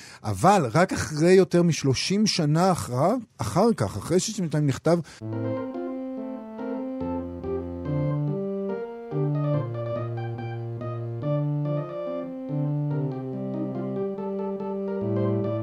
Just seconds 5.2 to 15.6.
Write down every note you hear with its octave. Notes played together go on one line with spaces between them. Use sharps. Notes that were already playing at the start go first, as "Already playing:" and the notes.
Already playing: A2
C4 A#4
C5
A#4
C4 F4
A3
C4 A#4
F2 A4
F2 G4
D3 C5
G3
A#3 A#4
D3 G4
D#5
D5
A#2 C5
D5
D5
A#2 D#5
G5
A#2 G5
A#2 D#5
D3 D5
F3 D5
D#5
D5
C4
D3
C3 A#4
G4
G3
D#4
G3 F4
G4
G3 A4
A4
G3 A4
A#4
A2
C5
A2 D5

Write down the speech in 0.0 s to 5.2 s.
אבל רק אחרי יותר מ-30 שנה אחר, אחר כך, אחרי 62 נכתב